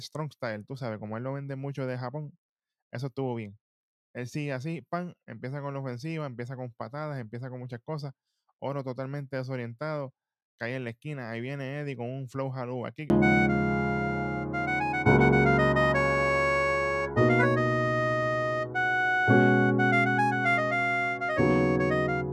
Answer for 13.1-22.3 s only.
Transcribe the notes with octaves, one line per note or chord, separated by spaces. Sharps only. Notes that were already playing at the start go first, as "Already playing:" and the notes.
Already playing: D#2 C#3 F3 G#3 D#4
F#5
F5
F5
F#5
G#5
F#5
C#2 C#3 F#3 A#3 F#5
F#5
F#5
F5
D#5
D#5
C#5
B2 A#3 D#4 F#4 D#5
F5
B4
C#5
D#5
F#5
B2 G#3 C#4 F#4
F#5
F5
F#5
G#5
F#5
F5
D#5
F5
F5
D#5
D#2 C#3 F#3 B3 C#5
C#5
D#5
F5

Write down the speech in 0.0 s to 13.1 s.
strong style, tú sabes, como él lo vende mucho de Japón, eso estuvo bien. Él sigue así, pan, empieza con la ofensiva, empieza con patadas, empieza con muchas cosas. Oro totalmente desorientado, cae en la esquina, ahí viene Eddie con un flow halou aquí,